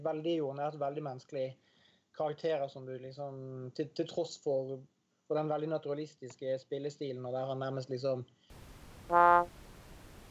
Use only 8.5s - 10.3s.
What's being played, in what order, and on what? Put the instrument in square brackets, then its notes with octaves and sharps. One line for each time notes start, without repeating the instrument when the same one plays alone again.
[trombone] F3